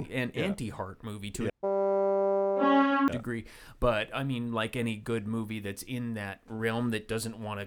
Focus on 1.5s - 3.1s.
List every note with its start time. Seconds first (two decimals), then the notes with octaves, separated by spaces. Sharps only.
1.63 G3
2.59 C#4